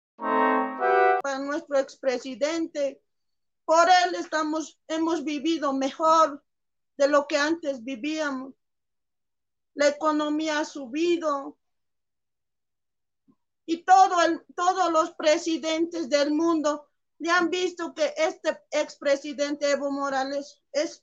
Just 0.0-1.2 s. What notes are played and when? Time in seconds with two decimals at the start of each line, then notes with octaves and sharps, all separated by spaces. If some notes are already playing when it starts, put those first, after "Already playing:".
0.21 A3 C4 D#4 C#5 A#5 C#6
0.80 F#4 G4 B4 E5 F#5 G5